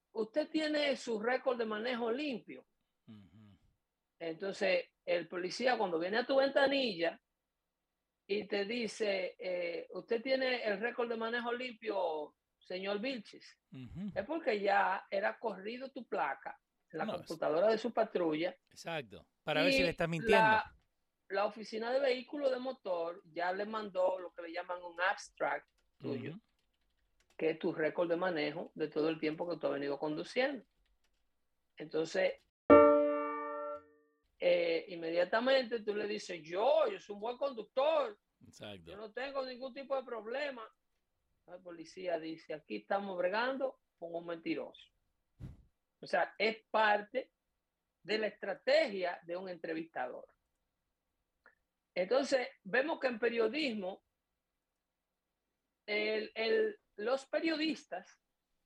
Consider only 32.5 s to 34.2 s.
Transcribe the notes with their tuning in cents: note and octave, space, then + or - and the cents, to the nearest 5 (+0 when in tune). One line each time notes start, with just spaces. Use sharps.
D4 -5 A4 +45